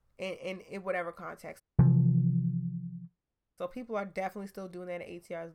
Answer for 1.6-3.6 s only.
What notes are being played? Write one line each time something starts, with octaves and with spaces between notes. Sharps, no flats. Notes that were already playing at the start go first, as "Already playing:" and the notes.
C3 E3 F3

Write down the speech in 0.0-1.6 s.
in, in, in whatever context.